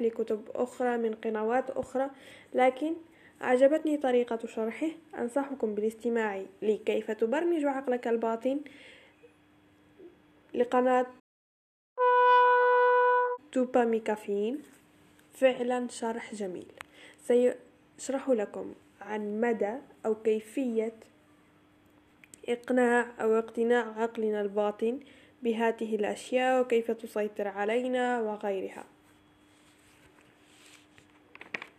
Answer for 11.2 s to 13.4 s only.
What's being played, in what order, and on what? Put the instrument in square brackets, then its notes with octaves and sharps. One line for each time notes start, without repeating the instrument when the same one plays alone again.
[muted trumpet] B4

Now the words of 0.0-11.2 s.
لكتب أخرى من قنوات أخرى لكن أعجبتني طريقة شرحه. أنصحكم بالاستماع لكيف تبرمج عقلك الباطن لقناة